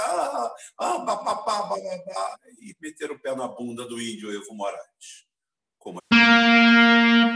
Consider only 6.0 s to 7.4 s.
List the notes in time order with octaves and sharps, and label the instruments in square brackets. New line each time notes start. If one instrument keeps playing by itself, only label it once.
[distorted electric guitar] A#3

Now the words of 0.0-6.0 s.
ah, ah, bababá, bababá, e meteram o pé na bunda do índio Evo Morales, como